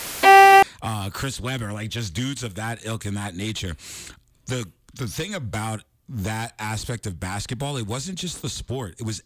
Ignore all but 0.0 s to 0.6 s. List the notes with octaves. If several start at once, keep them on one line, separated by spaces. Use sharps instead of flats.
G4